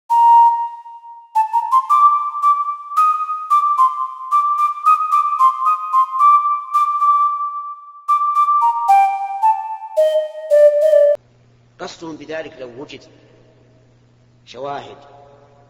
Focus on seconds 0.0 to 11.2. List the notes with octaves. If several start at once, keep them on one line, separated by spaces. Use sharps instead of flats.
A#5
A5
A#5
C6
D6
D6
D#6
D6
C6
D6
D6
D#6
D6
C6
D#6
C6
D6
D6
D6
D6
D6
A#5
G5
A5
D#5
D5
D#5
D5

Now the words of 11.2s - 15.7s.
قصدهم بذلك لو وجد شواهد